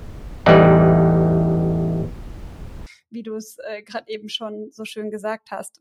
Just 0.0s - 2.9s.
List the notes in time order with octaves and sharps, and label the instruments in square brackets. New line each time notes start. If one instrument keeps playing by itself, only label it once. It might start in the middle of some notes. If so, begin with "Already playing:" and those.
[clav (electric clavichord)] A1 E2 E3 G3 D#4 D5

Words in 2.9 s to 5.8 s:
wie du es äh, gerade eben schon so schön gesagt hast.